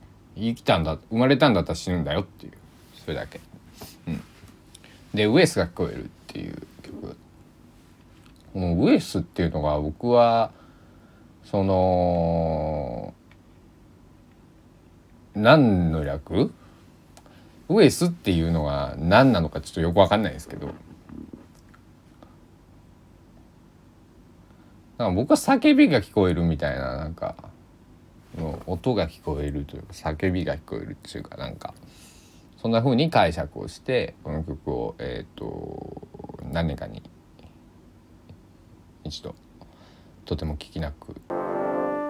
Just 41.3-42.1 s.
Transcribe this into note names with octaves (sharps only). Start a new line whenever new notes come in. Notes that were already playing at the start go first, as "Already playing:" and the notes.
Already playing: G1 F2 C3 F3
D4